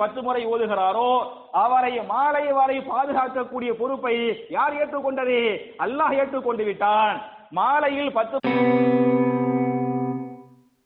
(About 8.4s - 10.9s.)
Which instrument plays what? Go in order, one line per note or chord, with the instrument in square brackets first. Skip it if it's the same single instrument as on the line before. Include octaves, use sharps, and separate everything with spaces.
[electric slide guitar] C3 B3